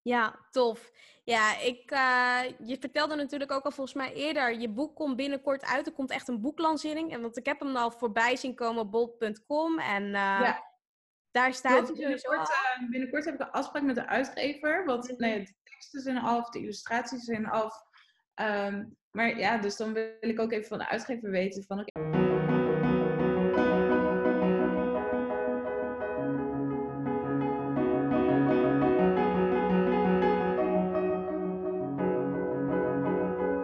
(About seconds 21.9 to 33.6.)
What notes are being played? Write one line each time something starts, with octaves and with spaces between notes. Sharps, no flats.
D#3
F#3 B3
D#3
F#3 B3
D#3
F#3 B3
D#3
F#3 B3
F#3
B3 D#4 B4
F#3
B3 D#4 B4
F#3
B3 D#4 B4
F#3
B3 D#4 B4
B3
G#4 B4 D#5
B3
G#4 B4 D#5
B3
G#4 B4 D#5
B3
G#4 B4 D#5
C#3
B3 G#4
C#3
B3 G#4
C#3
B3 G#4
C#3
B3 G#4
C#3
B3 D#4 F#4
C#3
B3 D#4 F#4
C#3
B3 D#4 F#4
C#3
B3 D#4 F#4
F#3
B3 G#4
F#3
B3 G#4
F#3
B3
G#4
F#3
B3 G#4
F#3
D#4 F#4 D#5
F#3
D#4 F#4 D#5
F#3
D#4 F#4 D#5
F#3
D#4 F#4 D#5
C#3
F#3 D#4 G#4 B4
C#3
F#3 D#4 G#4 B4
C#3
F#3 D#4 G#4 B4
C#3
F#3 D#4 G#4 B4
F#3
C#4 G#4 B4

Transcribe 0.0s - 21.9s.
Ja, tof. Ja, ik, uh, je vertelde natuurlijk ook al volgens mij eerder, je boek komt binnenkort uit. Er komt echt een boeklancering. En want ik heb hem al voorbij zien komen op bol.com. En uh, ja. daar staat ja, binnenkort, uh, binnenkort heb ik een afspraak met de uitgever. Want mhm. nee, de teksten zijn af, de illustraties zijn af. Um, maar ja, dus dan wil ik ook even van de uitgever weten van oké,